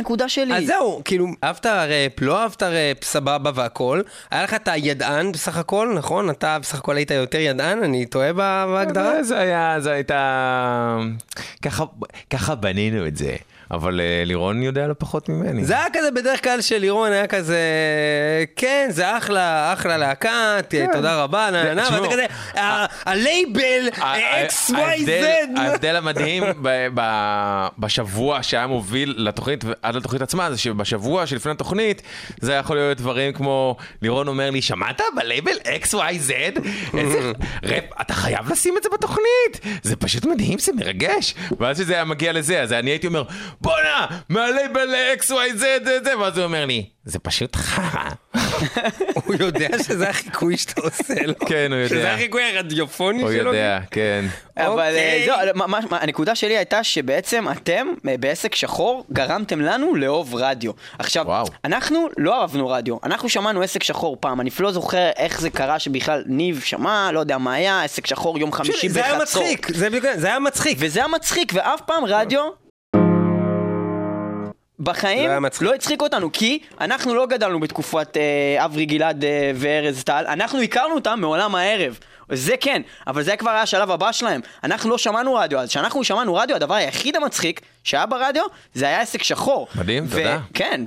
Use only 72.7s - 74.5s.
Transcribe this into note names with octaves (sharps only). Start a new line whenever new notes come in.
G#2 F3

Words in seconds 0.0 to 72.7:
הנקודה שלי. אז זהו, כאילו, אהבת ראפ, לא אהבת ראפ, סבבה והכל. היה לך את הידען בסך הכל, נכון? אתה בסך הכל היית יותר ידען, אני טועה בהגדרה? זה היה, זה הייתה... ככה, ככה בנינו את זה. אבל אה, לירון יודע לא פחות ממני. זה היה כזה בדרך כלל של לירון היה כזה, כן, זה אחלה, אחלה להקה, ת- תודה רבה, נה נה נה, ואתה כזה, הלייבל, ה- ה- XYZ. ההבדל- המדהים בשבוע שהיה מוביל לתוכנית עד לתוכנית עצמה זה שבשבוע שלפני התוכנית זה יכול להיות דברים כמו לירון אומר לי שמעת בלייבל XYZ איזה רפ אתה חייב לשים את זה בתוכנית זה פשוט מדהים זה מרגש ואז שזה היה מגיע לזה אז אני הייתי אומר בואנה מהלייבל XYZ זה זה ואז הוא אומר לי זה פשוט חרא. הוא יודע שזה החיקוי שאתה עושה לו. כן, הוא יודע. שזה החיקוי הרדיופוני הוא שלו. יודע כן. אבל אה, אוקיי. זהו, מה- מה- הנקודה שלי הייתה שבעצם אתם אה, בעסק שחור גרמתם לנו לאהוב רדיו. עכשיו. אנחנו לא אהבנו רדיו, אנחנו שמענו עסק שחור פעם, אני אפילו לא זוכר איך זה קרה שבכלל ניב שמע, לא יודע מה היה, עסק שחור יום חמישי זה היה בחצור. מצחיק, זה היה מצחיק. וזה היה מצחיק, ואף פעם רדיו